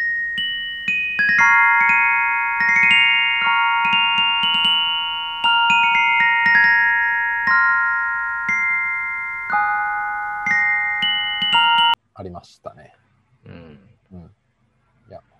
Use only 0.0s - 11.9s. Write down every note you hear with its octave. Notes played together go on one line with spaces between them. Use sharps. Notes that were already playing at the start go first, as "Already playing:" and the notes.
Already playing: A#6
F#7
D#7
G#6
A#6
A#5 C#6 F6 C7
C#7
D#7
A#6
C7
C#7
D#7
F7
A#5 C#6 F6
D#7
F7
F7
F#7
F7
F#7
A#5 F6 F7
D#7
C#7
C7
A#6
A#6
G#6
A#6
C6 F6 A#6
C7
G#5 D#6 F#6
C7
A#6
F#7
F#7
A#5 F6 F7
F#7